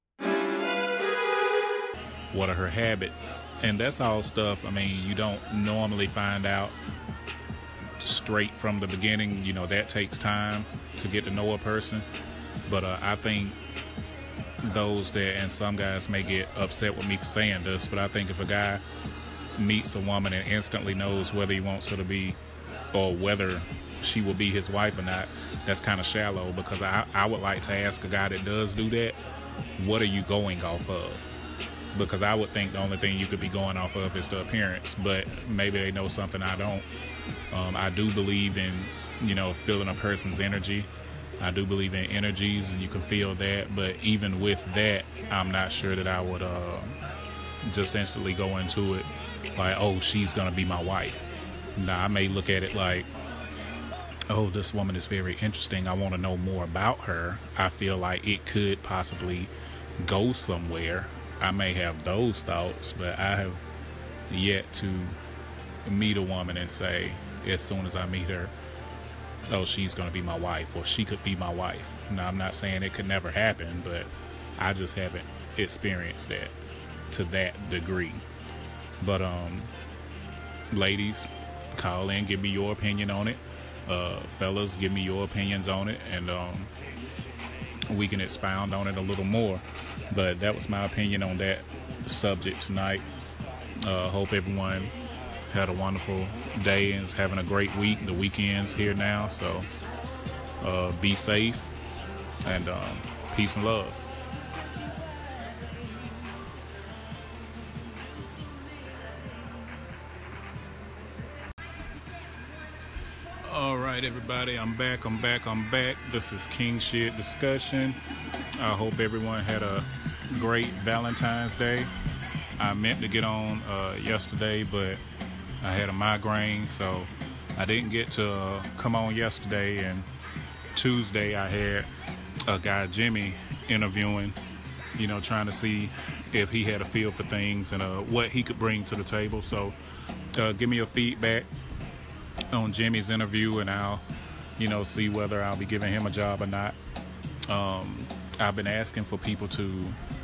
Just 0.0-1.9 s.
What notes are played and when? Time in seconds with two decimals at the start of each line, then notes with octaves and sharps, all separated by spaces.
0.20 G3 C#4 D4 E4 F4
0.58 B4 F5
0.97 G4 G#4 A#4 B4 G#5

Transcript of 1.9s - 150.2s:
What are her habits? And that's all stuff, I mean, you don't normally find out straight from the beginning. You know, that takes time to get to know a person. But uh, I think those that, and some guys may get upset with me for saying this, but I think if a guy meets a woman and instantly knows whether he wants her to be or whether she will be his wife or not, that's kind of shallow because I, I would like to ask a guy that does do that, what are you going off of? Because I would think the only thing you could be going off of is the appearance, but maybe they know something I don't. Um, I do believe in, you know, feeling a person's energy. I do believe in energies, and you can feel that. But even with that, I'm not sure that I would uh, just instantly go into it like, oh, she's gonna be my wife. Now I may look at it like, oh, this woman is very interesting. I want to know more about her. I feel like it could possibly go somewhere. I may have those thoughts, but I have yet to meet a woman and say, as soon as I meet her, oh, she's going to be my wife or she could be my wife. Now, I'm not saying it could never happen, but I just haven't experienced that to that degree. But, um, ladies, call in, give me your opinion on it. Uh, fellas, give me your opinions on it, and um, we can expound on it a little more. But that was my opinion on that subject tonight. Uh, hope everyone had a wonderful day and is having a great week. The weekend's here now, so uh, be safe and um, peace and love. All right, everybody, I'm back. I'm back. I'm back. This is King Shed Discussion. I hope everyone had a great Valentine's Day. I meant to get on uh, yesterday, but I had a migraine, so I didn't get to uh, come on yesterday. And Tuesday, I had a guy, Jimmy, interviewing, you know, trying to see if he had a feel for things and uh, what he could bring to the table. So, uh, give me your feedback on Jimmy's interview, and I'll, you know, see whether I'll be giving him a job or not. Um, I've been asking for people to